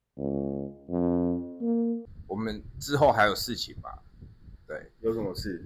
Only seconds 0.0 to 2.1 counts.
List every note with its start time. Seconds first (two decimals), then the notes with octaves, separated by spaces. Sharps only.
0.18 C#2
0.90 F2
1.61 A#3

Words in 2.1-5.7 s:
我们之后还有事情嘛，对，有什么事？